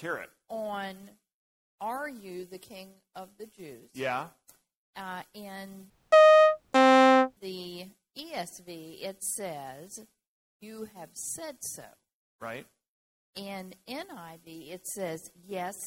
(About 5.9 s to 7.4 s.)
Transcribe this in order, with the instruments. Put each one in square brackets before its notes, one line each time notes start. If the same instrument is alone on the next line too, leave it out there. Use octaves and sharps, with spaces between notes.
[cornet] D#5
C4